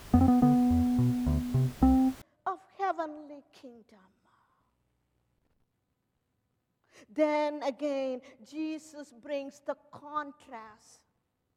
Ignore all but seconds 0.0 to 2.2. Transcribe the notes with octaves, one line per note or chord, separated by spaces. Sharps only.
F2 B3
C4
B3
D3 B3
E2
B2
D2
C3
C2 C4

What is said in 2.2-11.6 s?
of heavenly kingdom. Then again, Jesus brings the contrast